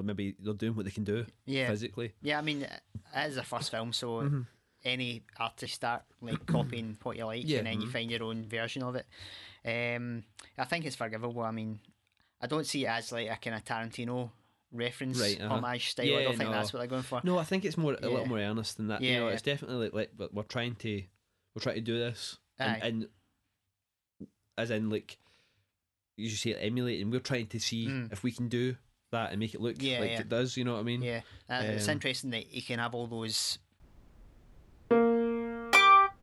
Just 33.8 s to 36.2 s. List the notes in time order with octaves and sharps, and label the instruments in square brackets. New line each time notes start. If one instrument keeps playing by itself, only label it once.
[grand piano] A#3
[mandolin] G4 D6